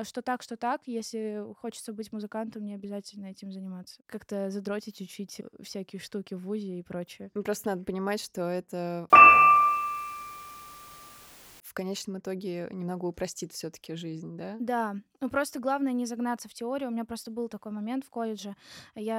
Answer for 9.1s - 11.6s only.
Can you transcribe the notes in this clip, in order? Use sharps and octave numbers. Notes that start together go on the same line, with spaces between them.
D6 E7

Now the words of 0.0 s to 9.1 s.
что так, что так, если хочется быть музыкантом, не обязательно этим заниматься. Как-то задротить, учить всякие штуки в ВУЗе и прочее. Ну, просто надо понимать, что это